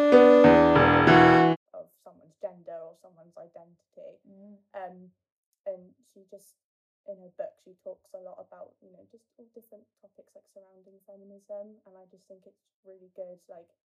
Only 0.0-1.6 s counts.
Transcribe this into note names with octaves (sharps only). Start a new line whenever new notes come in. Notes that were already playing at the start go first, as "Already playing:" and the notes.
Already playing: D4
B3
E2
E1
E3 F#4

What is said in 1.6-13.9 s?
of someone's gender or someone's identity Mm. um and she just in her book she talks a lot about you know just all different topics like surrounding feminism and i just think it's really good like